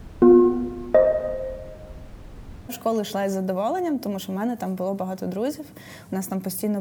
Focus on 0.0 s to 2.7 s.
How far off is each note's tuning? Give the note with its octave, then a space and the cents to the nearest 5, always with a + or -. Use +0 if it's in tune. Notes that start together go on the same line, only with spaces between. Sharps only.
B3 +0 F4 +25
C5 +0 D#5 +0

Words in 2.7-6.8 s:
в школу йшла із задоволенням, тому що в мене там було багато друзів. У нас там постійно